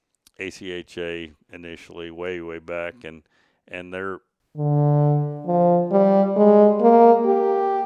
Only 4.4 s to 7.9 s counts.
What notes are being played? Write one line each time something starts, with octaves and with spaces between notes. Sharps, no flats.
D3
F3
G3
G#3
A#3
G4